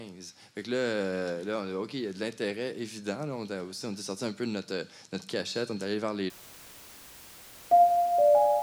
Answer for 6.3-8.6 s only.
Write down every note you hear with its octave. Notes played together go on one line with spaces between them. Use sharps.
F5
D5
G#5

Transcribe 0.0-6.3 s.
Euh, fait que là, euh, là on a OK, il y a de l'intérêt évident. On, a aussi, sorti un peu de notre, notre cachette, on est allé vers les